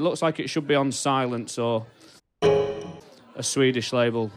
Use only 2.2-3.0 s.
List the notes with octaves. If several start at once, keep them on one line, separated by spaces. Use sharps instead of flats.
D#2 A2 C#3 G#3 C4 C#4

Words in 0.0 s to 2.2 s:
Looks like it should be on silence or